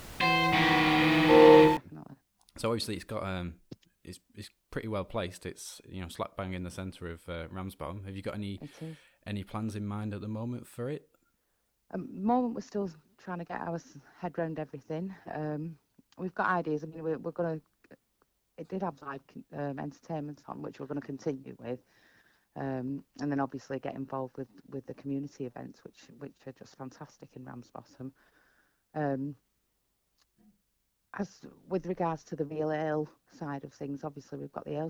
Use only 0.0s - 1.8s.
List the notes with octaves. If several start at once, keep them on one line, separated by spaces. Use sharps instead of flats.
E3 C5 F#5
D#3 E4
E3
D#2 F4 A#4 C5 A5